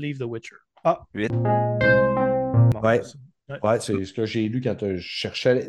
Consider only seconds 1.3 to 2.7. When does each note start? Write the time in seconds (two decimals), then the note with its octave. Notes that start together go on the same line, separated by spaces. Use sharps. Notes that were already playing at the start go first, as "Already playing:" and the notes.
Already playing: A#2 C4
1.45 G#3
1.81 C2 C5
2.17 C4
2.54 A#2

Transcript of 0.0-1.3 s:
livres de Witcher. Ah, Huit?